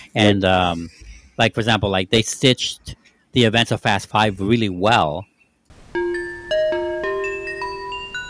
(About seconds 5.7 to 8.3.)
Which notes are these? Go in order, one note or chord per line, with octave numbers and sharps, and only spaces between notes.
F4
A6
D#5
F4
G4
E7
A#6
B5
F7
F#6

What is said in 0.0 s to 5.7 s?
And um like for example like they stitched the events of fast five really well